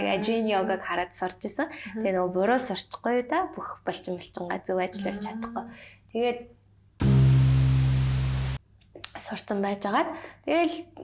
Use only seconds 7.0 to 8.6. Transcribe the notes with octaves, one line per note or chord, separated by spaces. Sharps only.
C2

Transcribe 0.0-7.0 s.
Тэгээ Adrian yoga-г хараад сурч исэн. Тэгээ нөгөө буруу сурчихгүй да бүх болчин болчингаа зөв ажиллуулж чадахгүй. Тэгээд